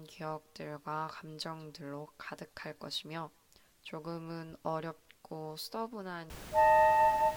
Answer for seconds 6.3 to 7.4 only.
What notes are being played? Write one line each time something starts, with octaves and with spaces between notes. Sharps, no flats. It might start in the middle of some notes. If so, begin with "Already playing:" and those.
D#5 A5